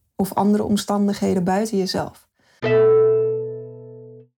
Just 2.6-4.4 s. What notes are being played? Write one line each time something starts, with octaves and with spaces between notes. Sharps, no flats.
B2 A4 E5